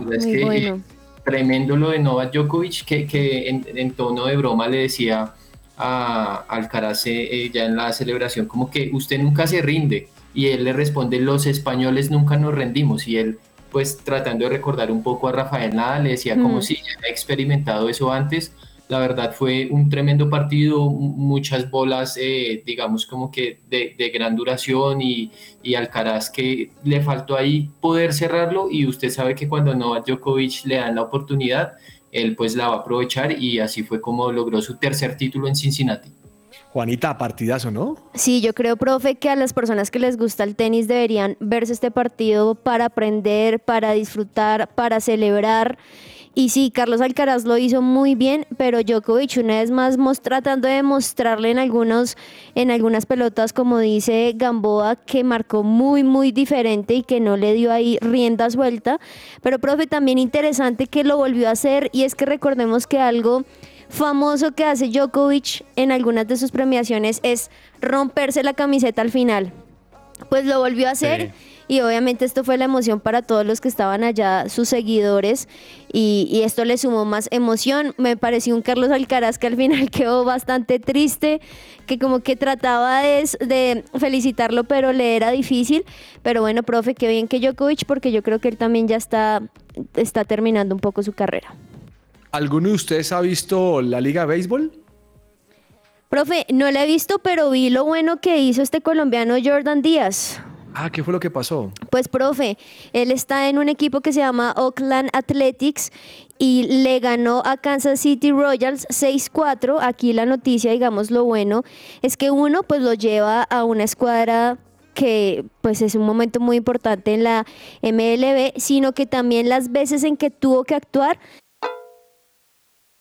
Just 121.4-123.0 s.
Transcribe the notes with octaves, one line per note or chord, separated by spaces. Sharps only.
A4 B4 F5